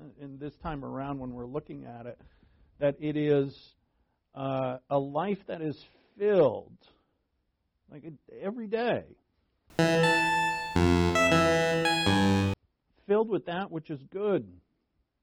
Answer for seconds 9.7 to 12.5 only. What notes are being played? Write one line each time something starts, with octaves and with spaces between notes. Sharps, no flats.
E3
A5
F2
E5
E3
G#5
G2